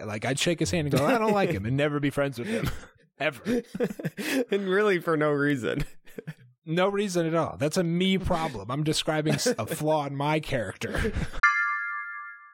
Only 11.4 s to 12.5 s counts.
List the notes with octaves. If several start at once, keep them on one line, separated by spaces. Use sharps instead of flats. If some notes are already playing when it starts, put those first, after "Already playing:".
D6 F6 G#6 A6 C7